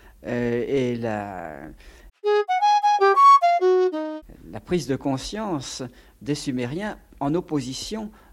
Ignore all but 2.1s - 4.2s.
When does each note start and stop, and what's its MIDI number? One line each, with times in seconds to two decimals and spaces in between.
2.24 2.41 68
2.48 2.59 78
2.61 2.78 80
2.83 2.99 80
3.00 3.12 67
3.16 3.36 85
3.42 3.57 77
3.61 3.87 66
3.92 4.17 63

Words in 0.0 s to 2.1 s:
euh, et la,